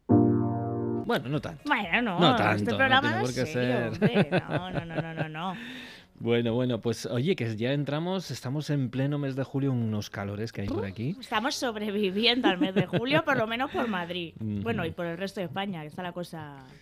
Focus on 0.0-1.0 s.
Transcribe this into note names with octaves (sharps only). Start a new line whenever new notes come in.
G2 A#2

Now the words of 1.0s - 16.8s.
Bueno, no tanto. Bueno, no, No tanto, este no programa tiene no, por qué serio, ser. hombre. No, no, no, no, no, no. Bueno, bueno, pues oye, que ya entramos, estamos en pleno mes de julio, unos calores que hay por aquí. Estamos sobreviviendo al mes de julio, por lo menos por Madrid. Bueno, y por el resto de España, que está la cosa...